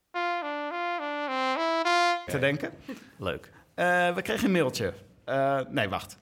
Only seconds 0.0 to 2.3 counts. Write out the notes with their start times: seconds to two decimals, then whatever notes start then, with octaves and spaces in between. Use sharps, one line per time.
0.15 F4
0.42 D4
0.71 F4
0.99 D4
1.28 C4
1.57 E4
1.85 F4